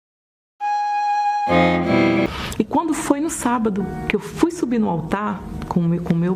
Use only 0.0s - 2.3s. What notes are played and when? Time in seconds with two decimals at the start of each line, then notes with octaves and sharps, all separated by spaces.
0.61 G#5
1.48 F2 F3 D#4
1.85 B2 G3 E4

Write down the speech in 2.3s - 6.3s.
E quando foi no sábado que eu fui subir no altar, com o meu, o